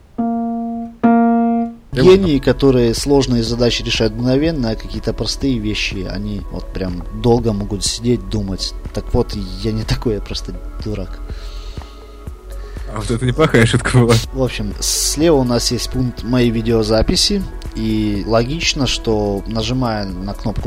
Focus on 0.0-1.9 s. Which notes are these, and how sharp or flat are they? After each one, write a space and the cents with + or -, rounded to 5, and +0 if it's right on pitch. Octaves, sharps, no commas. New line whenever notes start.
A#3 -10
A#3 -5